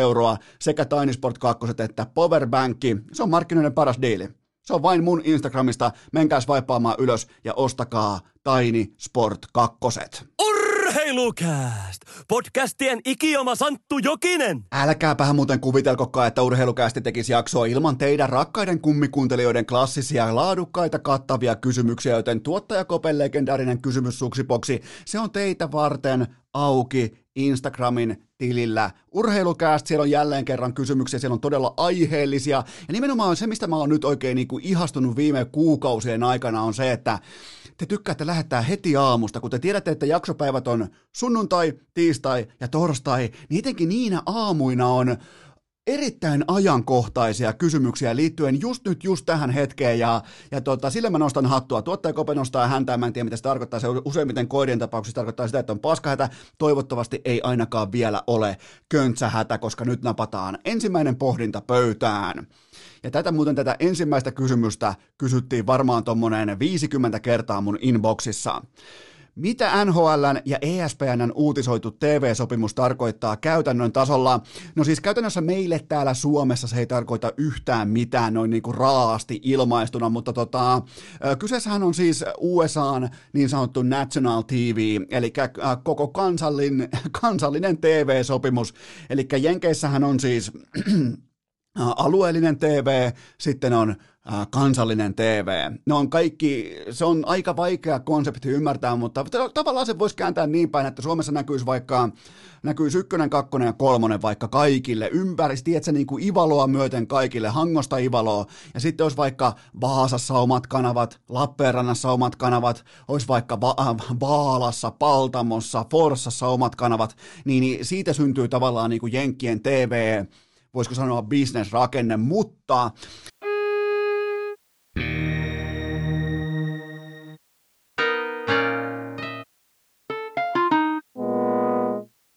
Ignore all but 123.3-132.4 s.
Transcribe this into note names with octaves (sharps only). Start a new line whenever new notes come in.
G#4
D#2 A#2 D#3 A#6
B3 D#4 A#4 D#5
A#2 C#4 D#4 F4 D5
D#5 E5
A4
F5
F4
D#4
A#2 G#3 B3